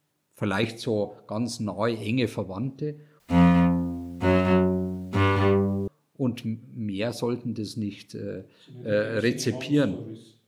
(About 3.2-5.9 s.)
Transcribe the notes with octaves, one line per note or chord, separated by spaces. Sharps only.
F2 F3
F#2 F#3
G2 G3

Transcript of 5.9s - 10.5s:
und mehr sollten das nicht äh, äh, rezipieren.